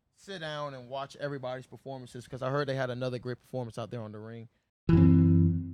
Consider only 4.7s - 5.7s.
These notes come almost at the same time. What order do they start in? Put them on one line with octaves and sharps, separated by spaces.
E3 F#2 C4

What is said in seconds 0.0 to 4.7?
sit down and watch everybody's performances because I heard they had another great performance out there on the ring.